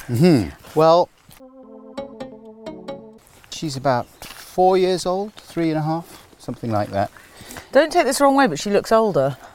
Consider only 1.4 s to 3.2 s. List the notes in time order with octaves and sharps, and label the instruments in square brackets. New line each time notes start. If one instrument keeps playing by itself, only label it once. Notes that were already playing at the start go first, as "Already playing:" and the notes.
Already playing: [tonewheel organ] C4
A3
[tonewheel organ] A3 [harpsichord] C#4
[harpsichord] C4
[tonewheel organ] A3
[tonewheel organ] F#3 [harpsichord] D#4
[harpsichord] C#4